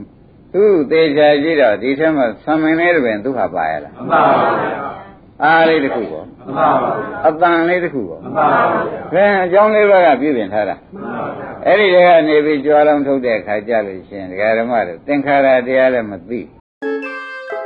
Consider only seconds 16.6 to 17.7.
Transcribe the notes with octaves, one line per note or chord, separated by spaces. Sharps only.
C#4 A4 G#6
C5 D6 E7
G#4 E5 G6